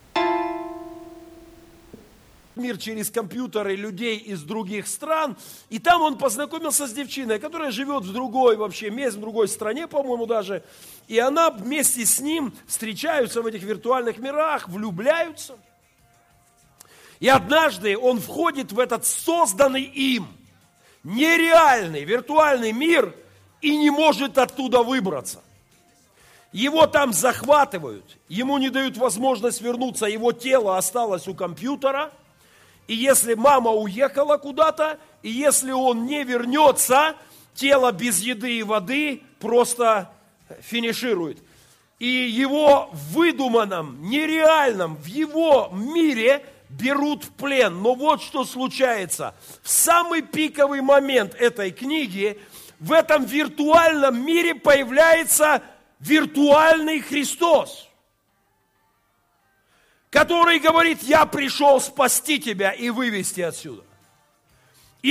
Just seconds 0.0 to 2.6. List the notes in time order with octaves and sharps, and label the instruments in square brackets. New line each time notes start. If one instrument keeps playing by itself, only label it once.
[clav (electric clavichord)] E4 F4 A5